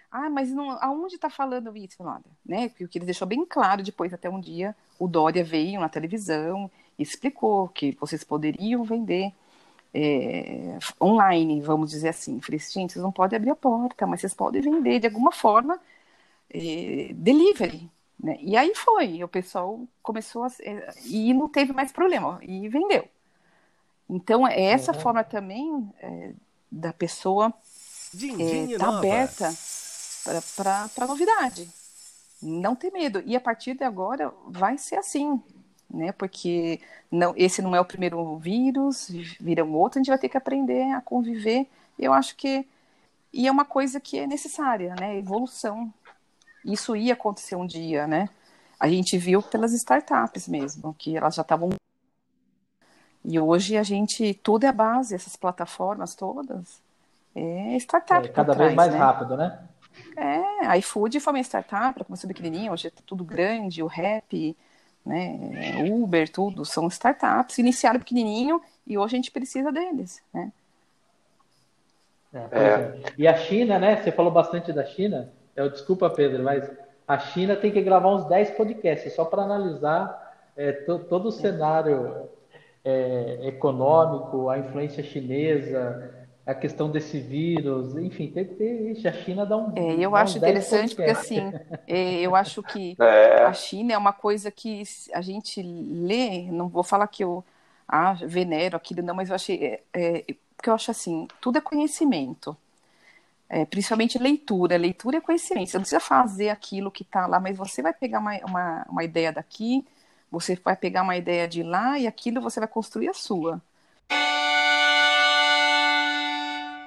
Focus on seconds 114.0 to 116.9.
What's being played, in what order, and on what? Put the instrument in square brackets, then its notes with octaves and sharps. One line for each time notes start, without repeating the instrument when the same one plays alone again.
[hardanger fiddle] D4 F#5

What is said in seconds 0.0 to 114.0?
Ah, mas não, aonde está falando isso? Nada, né? Porque ele deixou bem claro depois, até um dia, o Dória veio na televisão e explicou que vocês poderiam vender é, online, vamos dizer assim. falei, gente, vocês não podem abrir a porta, mas vocês podem vender de alguma forma é, delivery. Né? E aí foi, o pessoal começou a. É, e não teve mais problema, e vendeu. Então, é essa uhum. forma também é, da pessoa estar é, tá aberta para novidade. Não ter medo. E a partir de agora vai ser assim, né? Porque não, esse não é o primeiro vírus, vira um outro, a gente vai ter que aprender a conviver. Eu acho que e é uma coisa que é necessária, né? Evolução. Isso ia acontecer um dia, né? A gente viu pelas startups mesmo, que elas já estavam e hoje a gente tudo é a base, essas plataformas todas é startup. É, cada vez mais né? rápido, né? É, a iFood foi uma startup, começou pequenininha, hoje é tudo grande, o Rap, né, Uber, tudo, são startups, iniciaram pequenininho e hoje a gente precisa deles, né. É, é. é. E a China, né, você falou bastante da China, eu, desculpa Pedro, mas a China tem que gravar uns 10 podcasts só para analisar é, to, todo o cenário é, econômico, a influência chinesa, a questão desse vírus, enfim, tem que ter. A China dá um. É, eu acho interessante porque assim, é, eu acho que é. a China é uma coisa que a gente lê, não vou falar que eu ah, venero aquilo, não, mas eu achei. É, é, porque eu acho assim, tudo é conhecimento. É, principalmente leitura. Leitura é conhecimento. Você não precisa fazer aquilo que está lá, mas você vai pegar uma, uma, uma ideia daqui, você vai pegar uma ideia de lá e aquilo você vai construir a sua.